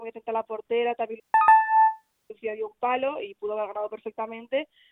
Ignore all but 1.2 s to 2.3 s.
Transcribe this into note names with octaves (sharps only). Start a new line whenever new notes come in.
A5
D#6
A5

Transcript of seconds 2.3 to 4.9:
Lucía dio un palo y pudo haber ganado perfectamente.